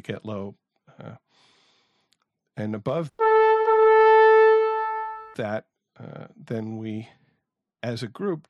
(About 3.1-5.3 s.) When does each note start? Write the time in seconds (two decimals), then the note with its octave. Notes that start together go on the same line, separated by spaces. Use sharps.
3.20 A4
3.67 A4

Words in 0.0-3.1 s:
get low. Uh, and above